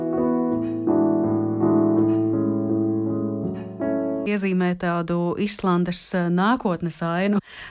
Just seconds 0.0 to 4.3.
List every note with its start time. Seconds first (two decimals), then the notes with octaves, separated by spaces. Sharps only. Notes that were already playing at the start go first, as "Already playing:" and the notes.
Already playing: E3 B3 F#4
0.13 B3 F#4
0.51 A2
0.87 E3 G#3 D4 F#4
1.23 A2
1.60 E3 G#3 D4 F#4
1.96 A2
2.33 G#3 C#4
2.69 A2
3.06 G#3 C#4
3.43 F#3
3.80 A3 C#4 E4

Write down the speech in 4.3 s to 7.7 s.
iezīmēt tādu Islandes nākotnes ainu.